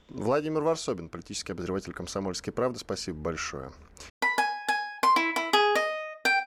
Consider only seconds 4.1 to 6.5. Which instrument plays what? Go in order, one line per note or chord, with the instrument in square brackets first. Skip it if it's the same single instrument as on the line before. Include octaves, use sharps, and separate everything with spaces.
[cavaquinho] B5
G#5
G#5
C6
E4
E4
G#4
D#5
G5